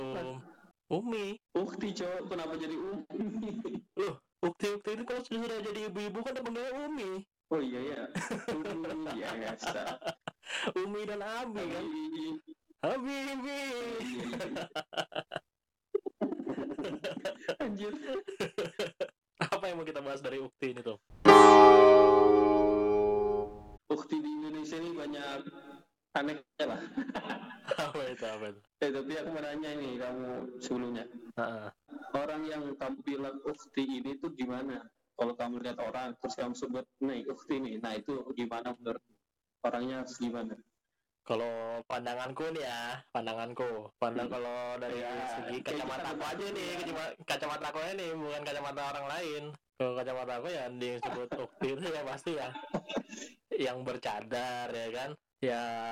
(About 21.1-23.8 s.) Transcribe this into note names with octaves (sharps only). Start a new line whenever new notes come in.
G#2 G4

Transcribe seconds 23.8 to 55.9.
Ukti di Indonesia ini banyak anehnya lah. Apa itu? Apa itu? Eh tapi aku mau nanya ini kamu sebelumnya. Heeh. Orang yang kamu bilang ukti ini tuh gimana? Kalau kamu lihat orang terus kamu sebut nih ukti nih, nah itu gimana menurut orangnya harus gimana? Kalau pandanganku nih ya, pandanganku, pandang kalau dari Ya, segi kacamata aku aja nih, kacamata, kacamata aku ini bukan kacamata orang lain. Kalau kacamata aku ya disebut ukti itu ya pasti ya, yang bercadar ya kan, ya